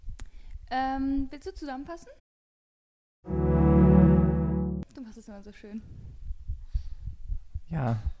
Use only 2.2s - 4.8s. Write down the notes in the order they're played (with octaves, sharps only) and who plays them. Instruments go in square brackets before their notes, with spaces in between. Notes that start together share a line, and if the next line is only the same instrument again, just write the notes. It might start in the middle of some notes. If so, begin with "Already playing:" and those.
[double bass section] D2 E3 F#3